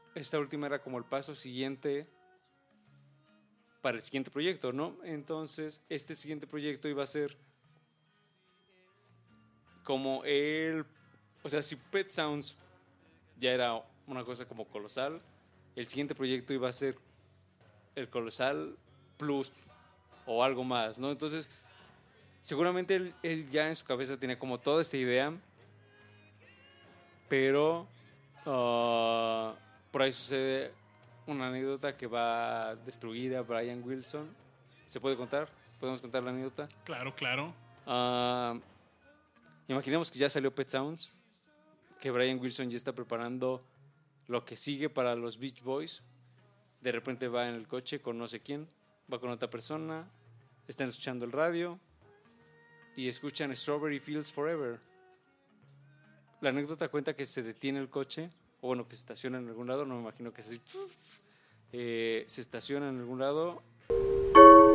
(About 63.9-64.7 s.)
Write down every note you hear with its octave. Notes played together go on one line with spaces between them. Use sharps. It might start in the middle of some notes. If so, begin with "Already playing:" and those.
Already playing: G4 A#4
E4 G#4 C#5 C#6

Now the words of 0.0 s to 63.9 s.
esta última era como el paso siguiente para el siguiente proyecto, ¿no? Entonces, este siguiente proyecto iba a ser como él, o sea, si Pet Sounds ya era una cosa como colosal, el siguiente proyecto iba a ser el colosal plus o algo más, ¿no? Entonces, seguramente él, él ya en su cabeza tenía como toda esta idea, pero ah, por ahí sucede una anécdota que va a destruir a Brian Wilson. ¿Se puede contar? ¿Podemos contar la anécdota? Claro, claro. Ah, imaginemos que ya salió Pet Sounds, que Brian Wilson ya está preparando lo que sigue para los Beach Boys. De repente va en el coche con no sé quién, va con otra persona, están escuchando el radio y escuchan Strawberry Fields Forever. La anécdota cuenta que se detiene el coche, o bueno, que se estaciona en algún lado, no me imagino que se, eh, se estaciona en algún lado